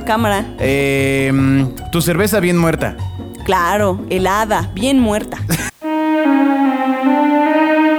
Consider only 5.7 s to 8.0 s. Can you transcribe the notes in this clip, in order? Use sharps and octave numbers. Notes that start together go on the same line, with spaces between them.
D#4
C#4
C4
D4
D#4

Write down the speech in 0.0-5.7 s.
Cámara. Eh, tu cerveza bien muerta. Claro, helada, bien muerta.